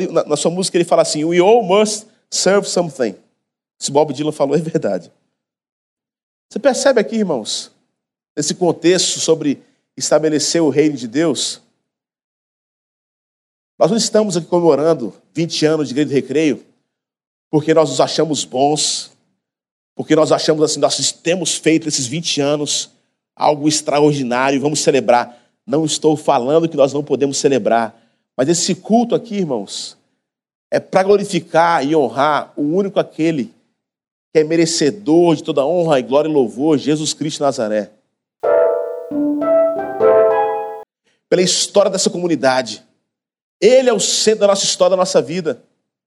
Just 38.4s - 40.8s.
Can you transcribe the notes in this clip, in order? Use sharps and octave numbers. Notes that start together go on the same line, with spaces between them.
A#4 B4 D5 E5 F5 A5
D4
E5
G4 G5
A4 C5 E5
G#5 B5